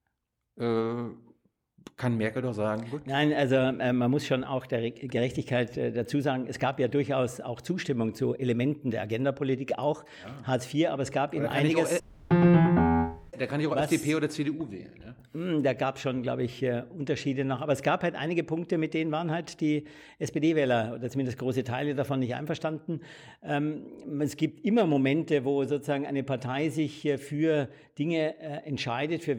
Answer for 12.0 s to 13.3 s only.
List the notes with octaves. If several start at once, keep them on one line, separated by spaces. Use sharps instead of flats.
F3
F3
E3
F3
E2